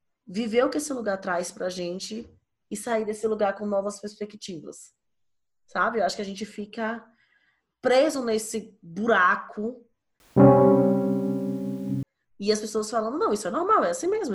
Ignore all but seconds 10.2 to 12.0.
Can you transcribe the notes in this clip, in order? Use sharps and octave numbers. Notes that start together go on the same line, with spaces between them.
C3 G3 C4 C#4